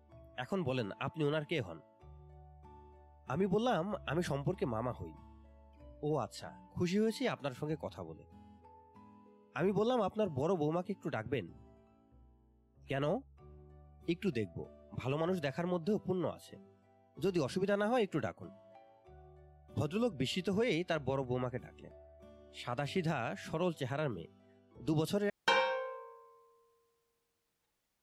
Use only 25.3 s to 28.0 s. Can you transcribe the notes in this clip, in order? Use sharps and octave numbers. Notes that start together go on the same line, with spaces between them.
A#4 C5 C#5 G5 G#5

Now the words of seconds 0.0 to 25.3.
এখন বলেন, আপনি ওনার কে হন? আমি বললাম, আমি সম্পর্কে মামা হই। ও আচ্ছা খুশি হয়েছি আপনার সঙ্গে কথা বলে। আমি বললাম, আপনার বড় বৌমাকে একটু ডাকবেন? কেন? একটু দেখব। ভালো মানুষ দেখার মধ্যেও পুণ্য আছে। যদি অসুবিধা না হয়, একটু ডাকুন। ভদ্রলোক বিস্মিত হয়েই তার বড় বৌমাকে ডাকলেন। সাদা সিধা সরল চেহারার মেয়ে। দু বছরের